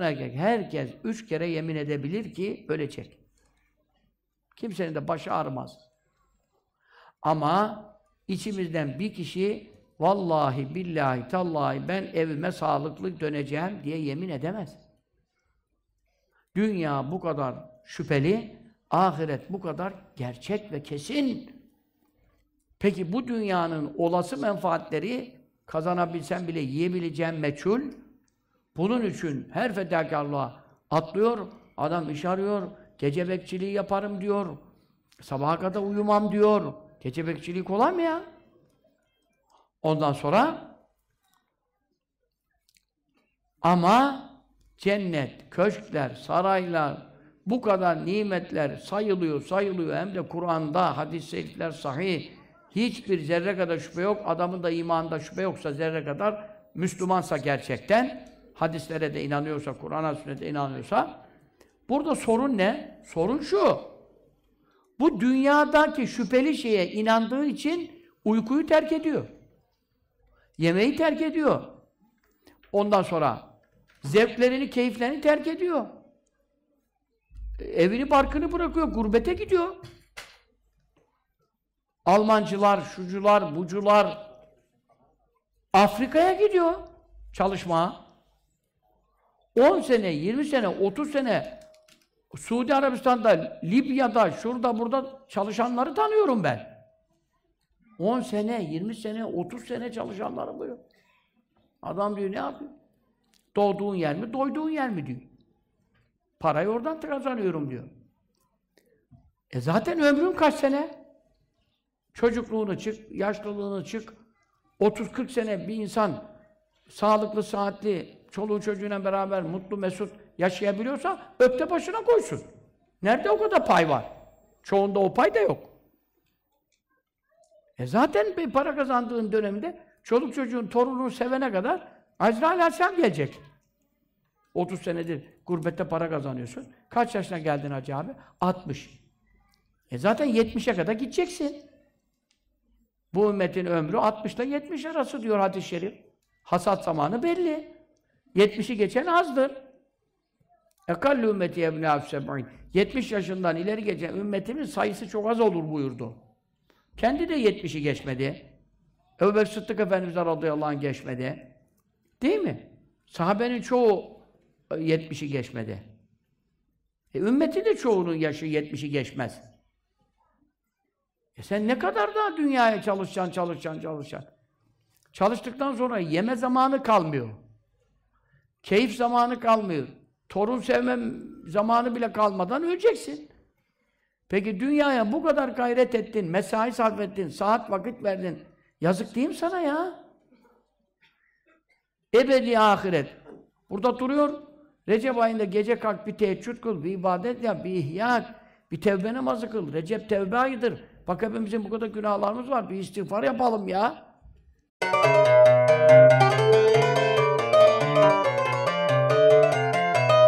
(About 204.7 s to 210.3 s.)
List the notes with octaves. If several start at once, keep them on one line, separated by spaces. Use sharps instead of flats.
F#3 F#5
D5
C#3 E5
D#5
B2
B2
D#3
C3
C3
G4
C3 G#4
A4
A3 A4
A#4
C#3
B4
A3 C5
C#3 D5
A#2 D5
D#5
A3
D5
D3 D5
D#5
G3
D5
B2 C#5
C5
B2
C#5
F3 D5
C3
D3 D#5
D3
E5
C3 F5
F3 F5
B2 E5
D#5